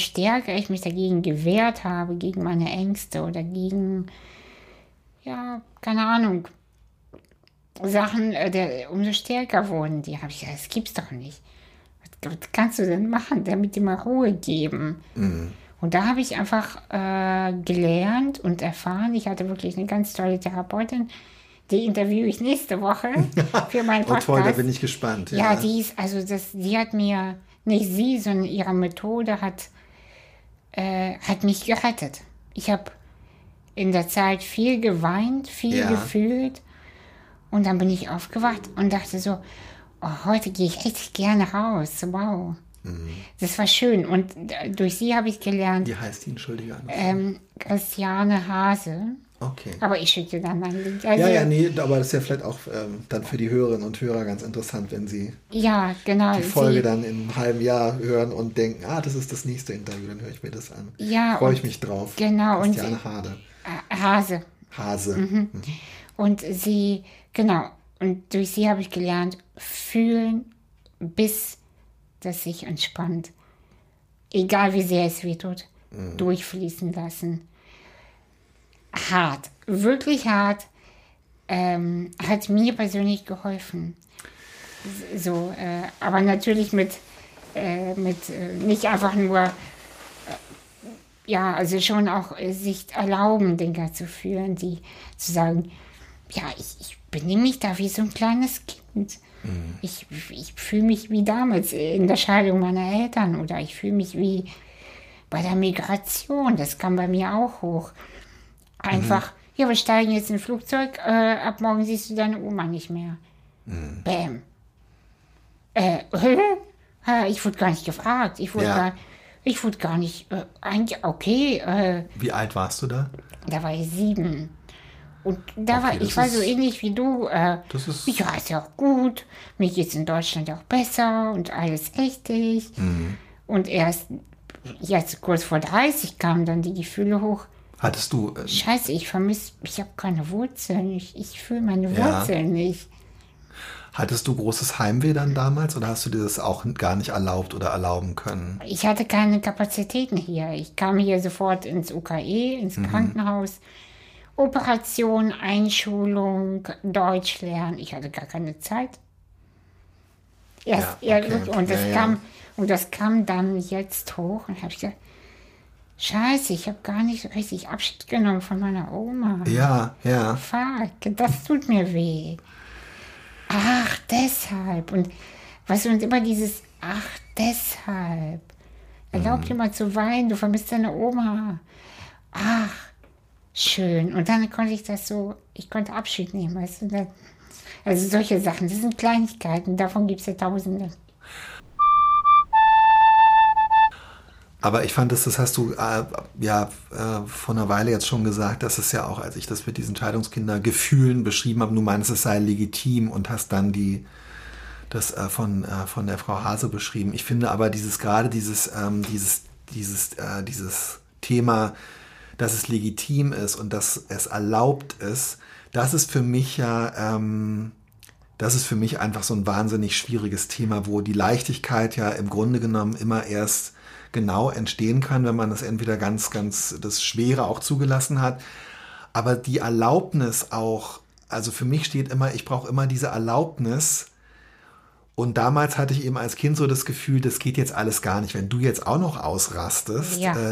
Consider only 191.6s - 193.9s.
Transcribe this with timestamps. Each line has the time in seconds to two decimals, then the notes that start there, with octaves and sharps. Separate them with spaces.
191.79 D6
192.24 D6
192.53 A5
193.56 A5
193.70 A5